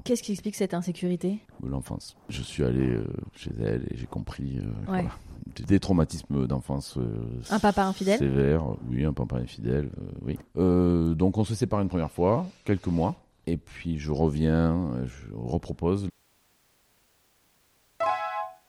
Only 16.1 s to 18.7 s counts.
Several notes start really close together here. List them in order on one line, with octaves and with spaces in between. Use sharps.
E5 C6 G#5 F#5